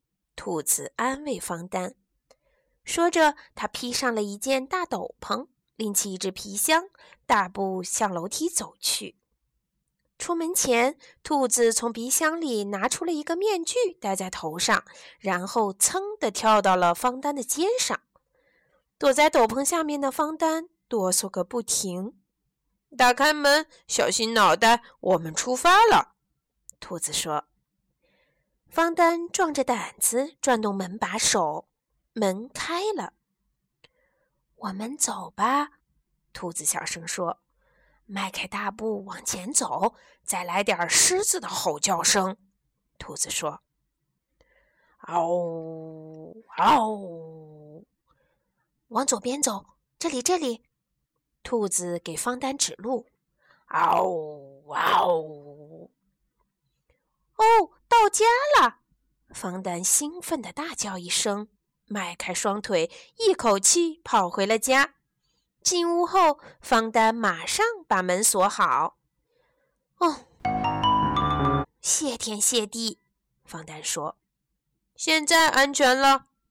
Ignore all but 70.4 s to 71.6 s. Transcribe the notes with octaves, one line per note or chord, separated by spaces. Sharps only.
G#1 F#5
G#1 A#5
G#1 B5
D2
D2 D6
D6
C#3
D6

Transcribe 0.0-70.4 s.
兔子安慰方丹。说着，他披上了一件大斗篷。拎起一只皮箱，大步向楼梯走去。出门前，兔子从皮箱里拿出了一个面具，戴在头上，然后噌地跳到了方丹的肩上。躲在斗篷下面的方丹哆嗦个不停。打开门，小心脑袋，我们出发了。兔子说。方丹壮着胆子转动门把手，门开了。我们走吧，兔子小声说，迈开大步往前走，再来点狮子的吼叫声。兔子说：“嗷嗷，往左边走，这里这里。”兔子给方丹指路。嗷嗷，哦，到家了！方丹兴奋地大叫一声。迈开双腿，一口气跑回了家。进屋后，方丹马上把门锁好。哦，